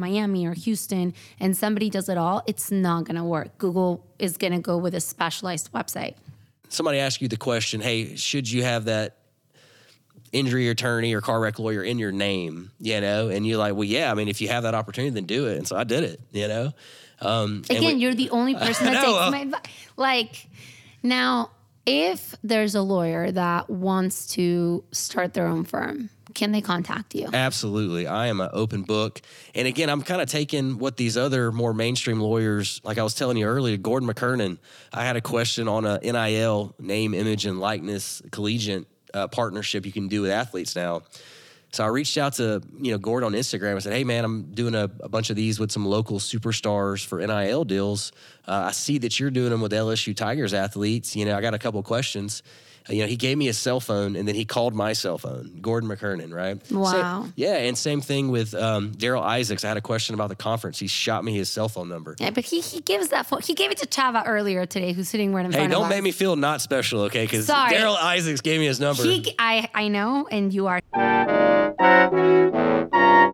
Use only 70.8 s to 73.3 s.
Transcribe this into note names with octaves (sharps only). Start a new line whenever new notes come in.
A#2 D3 G3 G5 A5
F#1 D#2 G#3 D#4 F4 D5
F#3 C#4 E4 C5 F#5 A#5
E3 C#4 E4 F#4
E2 A2
G2 C3 C#4 F4 A#5